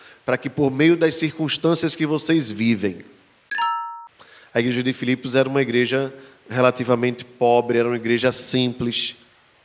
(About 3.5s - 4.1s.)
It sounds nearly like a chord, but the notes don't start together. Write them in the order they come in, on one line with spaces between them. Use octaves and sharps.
G#6 A6 A#5 E6